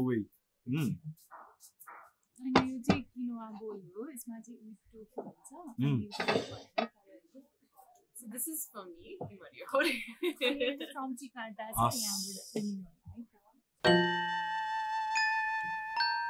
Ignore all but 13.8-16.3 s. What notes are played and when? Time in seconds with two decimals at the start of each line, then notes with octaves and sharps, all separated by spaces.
13.85 B2 F3 A5 G6 A#6 F#7
15.16 A6 D#7
15.97 A#5 G6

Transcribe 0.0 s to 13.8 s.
उही। उम्, अनि यो चाहिँ किनुवा बोल हो यसमा चाहिँ विथ टोफु हुन्छ। So this is for me. चम्ची काट्दा यहाँबाट।